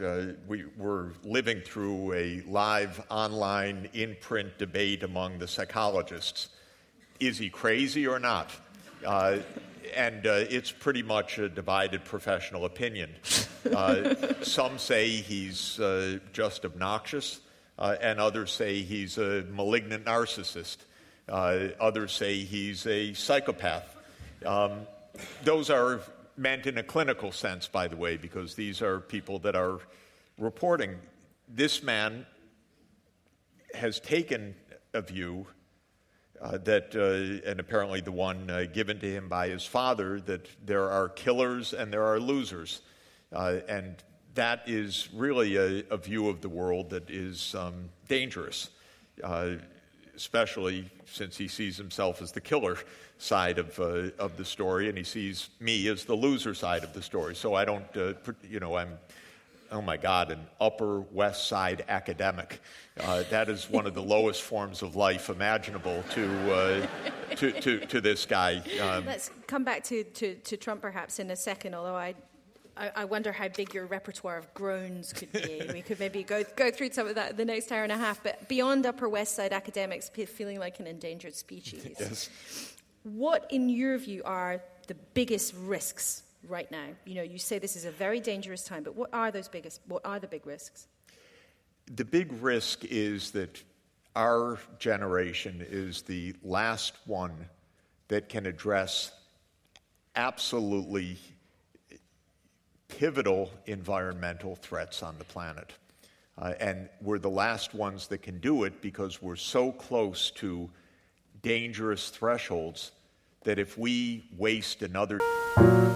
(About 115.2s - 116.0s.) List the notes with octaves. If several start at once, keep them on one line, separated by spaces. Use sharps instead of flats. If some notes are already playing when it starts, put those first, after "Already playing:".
Already playing: A#4
A#2 F#3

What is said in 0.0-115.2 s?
uh, we, we're living through a live online in print debate among the psychologists. Is he crazy or not? Uh, and uh, it's pretty much a divided professional opinion. Uh, some say he's uh, just obnoxious, uh, and others say he's a malignant narcissist. Others say he's a psychopath. Um, those are meant in a clinical sense, by the way, because these are people that are reporting. This man has taken a view uh, that, uh, and apparently the one uh, given to him by his father, that there are killers and there are losers. Uh, and that is really a, a, view of the world that is um, dangerous, uh, especially since he sees himself as the killer side of, uh, of the story, and he sees me as the loser side of the story. So I don't, you know, I'm oh my God, an Upper West Side academic. Uh, that is one of the lowest forms of life imaginable to, uh, to, to, to, this guy. Um, Let's come back to, to, to, Trump perhaps in a second, although I, I, wonder how big your repertoire of groans could be. we could maybe go, go through some of that in the next hour and a half. But beyond Upper West Side academics feeling like an endangered species, yes. what, in your view, are the biggest risks right now? You know, you say this is a very dangerous time, but what are those biggest, what are the big risks? The big risk is that our generation is the last one that can address absolutely pivotal environmental threats on the planet. Uh, and we're the last ones that can do it because we're so close to dangerous thresholds that if we waste another